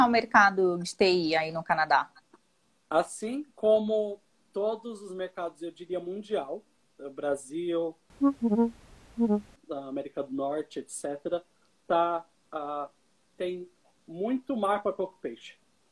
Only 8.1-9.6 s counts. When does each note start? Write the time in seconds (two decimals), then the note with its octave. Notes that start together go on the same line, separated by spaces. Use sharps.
8.21 C#4
8.41 A#3
8.50 G#3
8.56 A#3
9.18 A#3
9.28 G#3